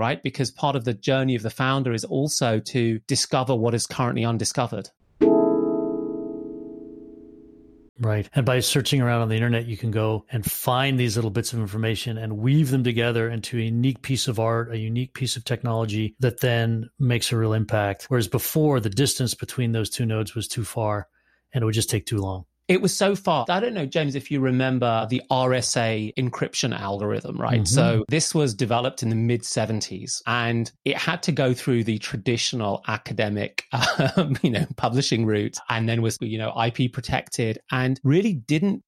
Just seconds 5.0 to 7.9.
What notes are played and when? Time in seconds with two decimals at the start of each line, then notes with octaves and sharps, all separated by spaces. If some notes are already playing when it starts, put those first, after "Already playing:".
5.21 B3 C#4 D#4 E4 G#4 A4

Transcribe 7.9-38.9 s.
Right. And by searching around on the internet, you can go and find these little bits of information and weave them together into a unique piece of art, a unique piece of technology that then makes a real impact. Whereas before, the distance between those two nodes was too far and it would just take too long. It was so far. I don't know, James, if you remember the RSA encryption algorithm, right? Mm-hmm. So this was developed in the mid 70s and it had to go through the traditional academic, um, you know, publishing route and then was, you know, IP protected and really didn't